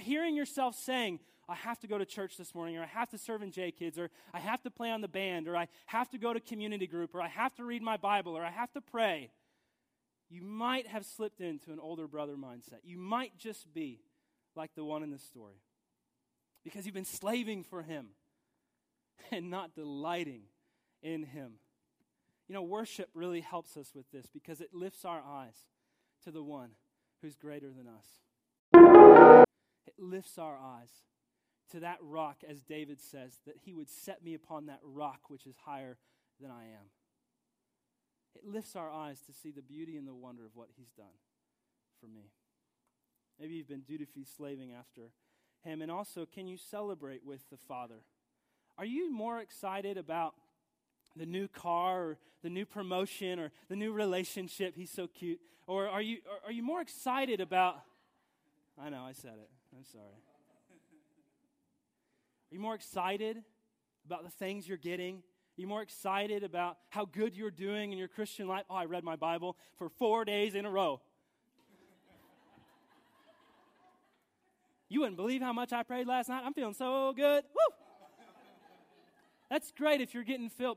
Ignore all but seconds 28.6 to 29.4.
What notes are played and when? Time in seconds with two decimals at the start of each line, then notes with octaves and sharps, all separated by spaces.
28.73 D#3 F#3 B3 D4 F4
28.95 G#4
29.16 A#4